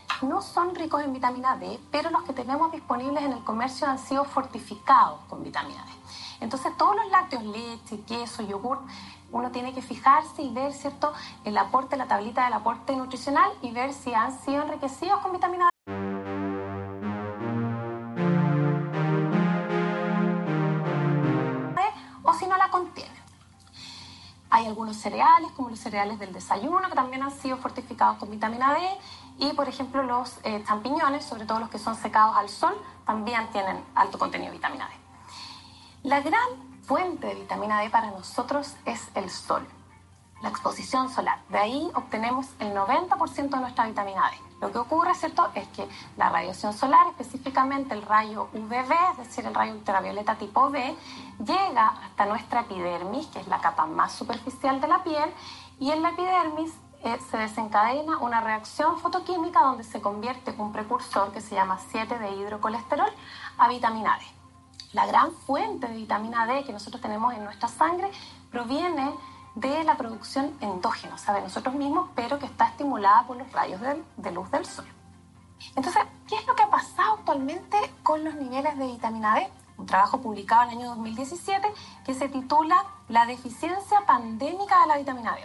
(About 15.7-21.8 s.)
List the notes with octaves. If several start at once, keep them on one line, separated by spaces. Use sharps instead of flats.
G2
G2
G#2
A#2
D3 F3
D#3 G3
F3 G#3
F3 G#3
D#3 G3
D3 F3
C3 D#3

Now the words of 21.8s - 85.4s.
D o si no la contienen. Hay algunos cereales, como los cereales del desayuno, que también han sido fortificados con vitamina D. Y, por ejemplo, los eh, champiñones, sobre todo los que son secados al sol, también tienen alto contenido de vitamina D. La gran fuente de vitamina D para nosotros es el sol, la exposición solar. De ahí obtenemos el 90% de nuestra vitamina D. Lo que ocurre, ¿cierto?, es que la radiación solar, específicamente el rayo UVB, es decir, el rayo ultravioleta tipo B, llega hasta nuestra epidermis, que es la capa más superficial de la piel, y en la epidermis eh, se desencadena una reacción fotoquímica donde se convierte un precursor que se llama 7 de hidrocolesterol a vitamina D. La gran fuente de vitamina D que nosotros tenemos en nuestra sangre proviene de la producción endógena, o sea, de nosotros mismos, pero que está estimulada por los rayos de luz del sol. Entonces, ¿qué es lo que ha pasado actualmente con los niveles de vitamina D? Un trabajo publicado en el año 2017 que se titula La deficiencia pandémica de la vitamina D.